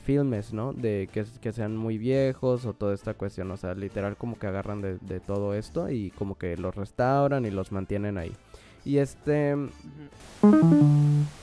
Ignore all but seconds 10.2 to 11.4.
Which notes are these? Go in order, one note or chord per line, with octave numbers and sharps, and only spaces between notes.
G#3
D#4
E3
D4
D3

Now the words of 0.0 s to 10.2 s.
filmes, ¿no? De que, que, sean muy viejos o toda esta cuestión. O sea, literal como que agarran de, de todo esto y como que los restauran y los mantienen ahí. Y este...